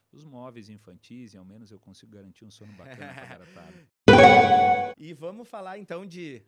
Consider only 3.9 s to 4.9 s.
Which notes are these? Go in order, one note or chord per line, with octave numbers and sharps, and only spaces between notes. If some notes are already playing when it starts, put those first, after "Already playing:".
B4
G5
C#5
F#5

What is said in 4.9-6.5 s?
E vamos falar então de.